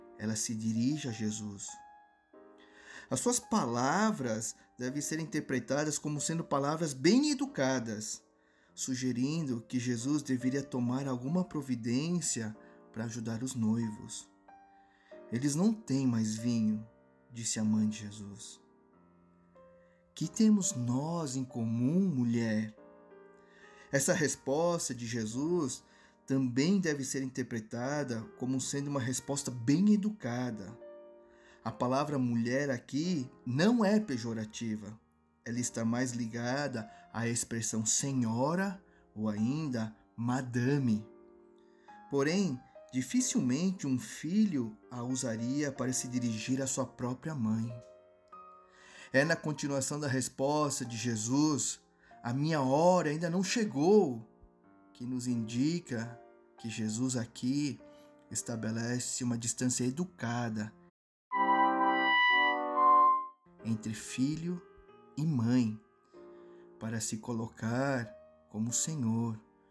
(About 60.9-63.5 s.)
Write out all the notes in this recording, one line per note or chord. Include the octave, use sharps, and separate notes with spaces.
G3 C4 E4 G4 B5
B5
B3 D4 F#4
C6